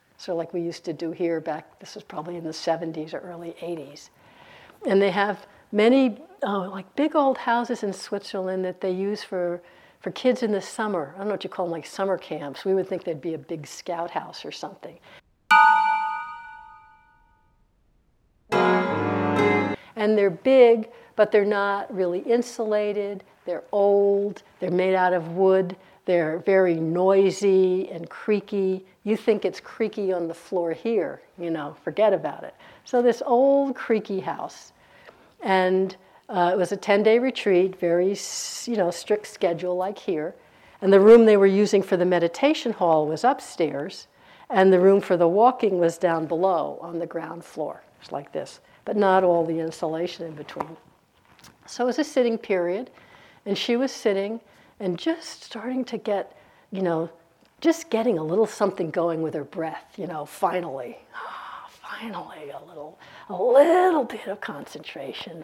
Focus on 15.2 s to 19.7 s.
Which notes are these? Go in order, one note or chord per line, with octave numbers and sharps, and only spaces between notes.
A5 A#5 D#6 F#6 D7 F#7
F#3 G#3 A#3 B3 G#4 B4
G#2 D3 F#3
C4 G#4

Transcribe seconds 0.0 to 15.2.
So, like we used to do here back, this was probably in the 70s or early 80s. And they have many, oh, like big old houses in Switzerland that they use for, for kids in the summer. I don't know what you call them, like summer camps. We would think they'd be a big scout house or something.